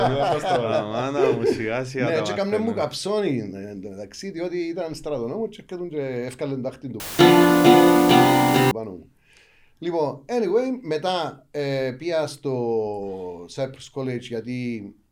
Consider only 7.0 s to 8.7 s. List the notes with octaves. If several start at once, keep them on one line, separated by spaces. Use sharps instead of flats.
F3 B3 D4
F3 B3 D4
C3 G3 B3
C3 G3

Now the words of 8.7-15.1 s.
πάνω μου. Λοιπόν, anyway, μετά ε, πήγα στο Cyprus College γιατί